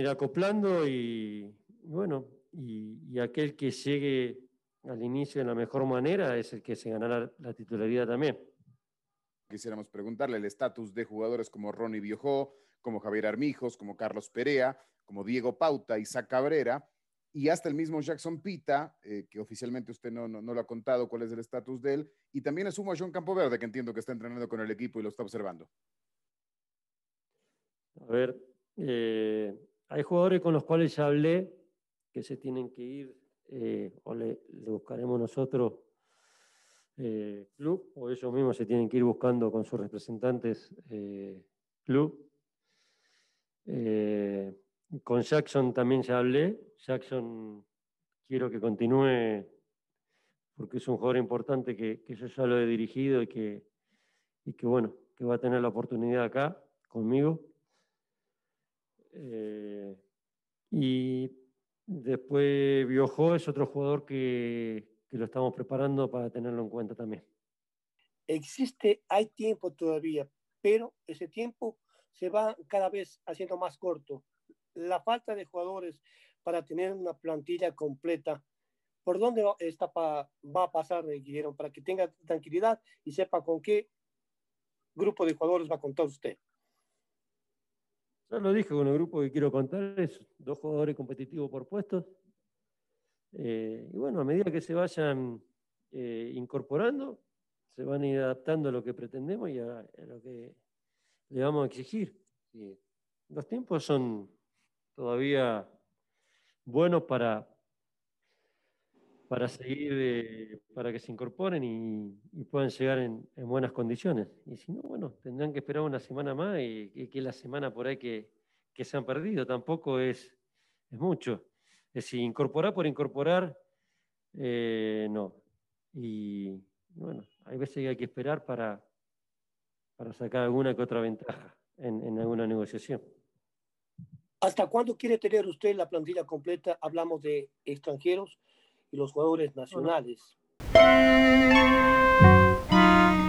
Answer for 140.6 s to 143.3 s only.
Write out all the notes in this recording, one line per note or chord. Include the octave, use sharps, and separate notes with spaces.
C4 E5 F#5 C6
C5 A5 C#6
G#1 F#2 F#4
F#3 D#4 F4 B5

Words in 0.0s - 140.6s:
ir acoplando y, bueno, y, aquel que llegue al inicio de la mejor manera es el que se ganará la, titularidad también. Quisiéramos preguntarle el estatus de jugadores como Ronnie Biojó, como Javier Armijos, como Carlos Perea, como Diego Pauta, Isaac Cabrera, y hasta el mismo Jackson Pita, eh, que oficialmente usted no, no, lo ha contado cuál es el estatus de él, y también asumo a John Campoverde, que entiendo que está entrenando con el equipo y lo está observando. A ver, eh, hay jugadores con los cuales ya hablé que se tienen que ir eh, o le, buscaremos nosotros club o ellos mismos se tienen que ir buscando con sus representantes club. Con Jackson también ya hablé. Jackson quiero que continúe porque es un jugador importante que, yo ya lo he dirigido y que, y que bueno, que va a tener la oportunidad acá conmigo. Eh, y después Biojo es otro jugador que, que lo estamos preparando para tenerlo en cuenta también. Existe, hay tiempo todavía, pero ese tiempo se va cada vez haciendo más corto. La falta de jugadores para tener una plantilla completa, ¿por dónde está va a pasar, Guillermo, para que tenga tranquilidad y sepa con qué grupo de jugadores va a contar usted? Ya lo dije con el grupo que quiero contar, es dos jugadores competitivos por puestos. Eh, y bueno, a medida que se vayan eh, incorporando, se van a ir adaptando a lo que pretendemos y a, lo que le vamos a exigir. los tiempos son todavía buenos para, para seguir, eh, para que se incorporen y, puedan llegar en, buenas condiciones. Y si no, bueno, tendrán que esperar una semana más y, que la semana por ahí que, se han perdido. Tampoco es, es mucho. Es decir, incorporar por incorporar, eh, no. Y bueno, hay veces que hay que esperar para, para sacar alguna que otra ventaja en, en alguna negociación. ¿Hasta cuándo quiere tener usted la plantilla completa? Hablamos de extranjeros y los jugadores nacionales.